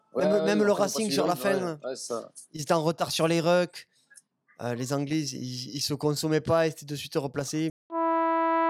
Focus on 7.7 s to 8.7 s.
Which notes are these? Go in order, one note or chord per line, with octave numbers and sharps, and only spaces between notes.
E4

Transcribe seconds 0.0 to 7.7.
Ouais, Même- ouais, même mais le Racing sur la fin. Ouais, ouais, ça. Ils étaient en retard sur les rucks. Euh, les Anglais, ils, ils se consommaient pas, ils étaient de suite replacés.